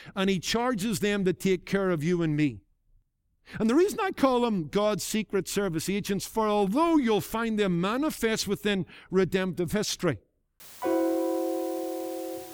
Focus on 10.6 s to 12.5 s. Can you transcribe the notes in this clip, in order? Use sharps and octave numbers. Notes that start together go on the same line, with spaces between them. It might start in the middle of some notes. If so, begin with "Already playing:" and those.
E4 F#4 C5 F#5 B5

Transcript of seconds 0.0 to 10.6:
And he charges them to take care of you and me. And the reason I call them God's secret service agents, for although you'll find them manifest within redemptive history,